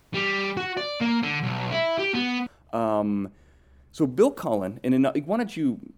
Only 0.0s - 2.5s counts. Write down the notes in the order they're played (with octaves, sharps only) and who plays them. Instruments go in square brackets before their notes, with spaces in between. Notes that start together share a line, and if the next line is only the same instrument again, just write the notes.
[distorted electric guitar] G3
F#4
D5
A#3
D3
B1
E4
G4
B3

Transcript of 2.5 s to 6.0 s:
Um, so Bill Cullen, and in, why don't you?